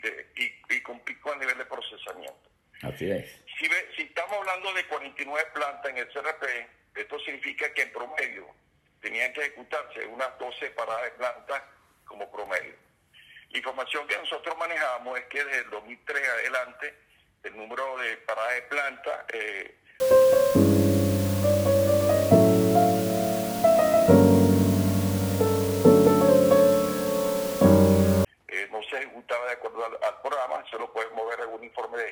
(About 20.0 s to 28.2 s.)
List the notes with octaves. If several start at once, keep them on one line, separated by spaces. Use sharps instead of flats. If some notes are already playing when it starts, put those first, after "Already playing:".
Already playing: C5
C5
C#5
G2 E3 G#3 C#4
D5
C#5
D5
D5
D#5
A2 F#3 A3 C#4 E5
F5
E5
D#5
E5
G2 D3 F#3 A#3 C#4 A#4
A4
D3 F#3 A3 C#4 A4
A4
C#5
C5
C#5
F#2 D#3 G3 C#5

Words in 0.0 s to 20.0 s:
de, y, con pico a nivel de procesamiento. Así es. Si, si estamos hablando de 49 plantas en el CRP, esto significa que en promedio tenían que ejecutarse unas 12 paradas de plantas como promedio. La información que nosotros manejamos es que desde el 2003 adelante el número de paradas de plantas eh,